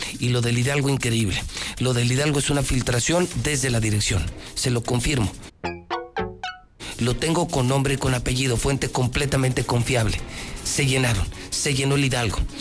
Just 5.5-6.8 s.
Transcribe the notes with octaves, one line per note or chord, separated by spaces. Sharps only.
F2 F3 G#5 D7 D#7
F4 A#4 B4 F#5 C#6
G#1 F#3 A4 G5
F#5 E6 F#6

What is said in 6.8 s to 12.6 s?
Lo tengo con nombre y con apellido, fuente completamente confiable. Se llenaron, se llenó el Hidalgo.